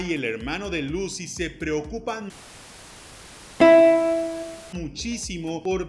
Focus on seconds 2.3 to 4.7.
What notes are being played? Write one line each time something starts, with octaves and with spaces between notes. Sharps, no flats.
E4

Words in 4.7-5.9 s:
muchísimo por